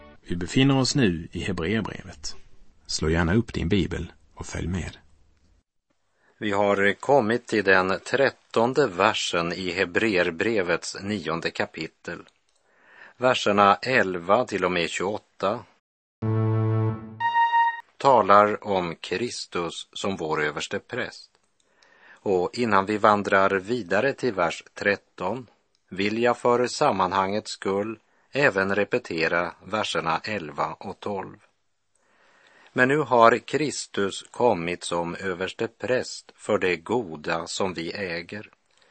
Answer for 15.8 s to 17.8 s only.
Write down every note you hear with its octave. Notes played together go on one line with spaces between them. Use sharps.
A2
A#5